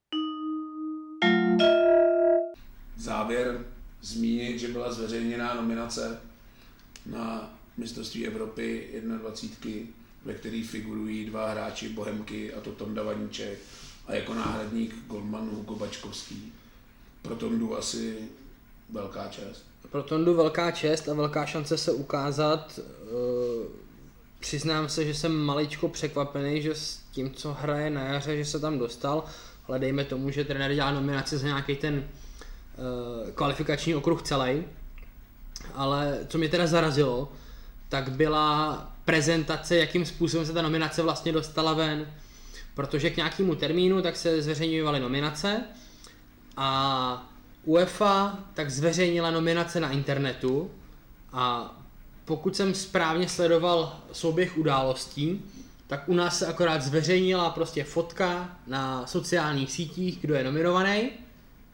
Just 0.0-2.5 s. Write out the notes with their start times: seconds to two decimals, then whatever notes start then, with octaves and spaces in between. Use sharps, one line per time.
0.13 D#4
1.22 F#3 A3 F4 F5
1.59 F4 D#5 E5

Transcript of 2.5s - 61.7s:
závěr zmínit, že byla zveřejněná nominace na mistrovství Evropy 21, ve který figurují dva hráči Bohemky, a to Tonda Vaníček a jako náhradník golman Hugo Bačkovský. Pro Tondu asi velká čest. Pro Tondu velká čest a velká šance se ukázat. Eh, Přiznám se, že jsem maličko překvapený, že s tím, co hraje na jaře, že se tam dostal, ale dejme tomu, že trenér dělá nominaci za nějaký ten eh, kvalifikační okruh celý. Ale co mě teda zarazilo, tak byla prezentace, jakým způsobem se ta nominace vlastně dostala ven. Protože k nějakému termínu tak se zveřejňovaly nominace a UEFA tak zveřejnila nominace na internetu a pokud jsem správně sledoval souběh událostí, tak u nás se akorát zveřejnila prostě fotka na sociálních sítích, kdo je nominovaný